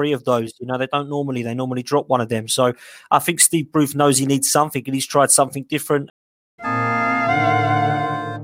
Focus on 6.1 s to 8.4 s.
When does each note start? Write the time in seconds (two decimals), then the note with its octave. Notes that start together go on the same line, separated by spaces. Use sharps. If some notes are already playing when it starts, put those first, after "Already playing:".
6.64 A#2 A#3 C4 D#4 F5 G#5 A5
7.28 A2 D3 D#3 F4 C5 F#5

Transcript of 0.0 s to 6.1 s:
three of those. You know, they don't normally, they normally drop one of them. So I think Steve Bruce knows he needs something and he's tried something different.